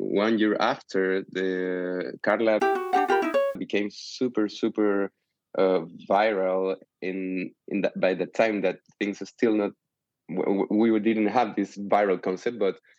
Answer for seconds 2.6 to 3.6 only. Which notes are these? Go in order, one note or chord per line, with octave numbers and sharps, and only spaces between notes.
E4 G4
F#4
D4 D#4 G4 F#5
F4 G4 A#4 B5
D#4 E4
C#5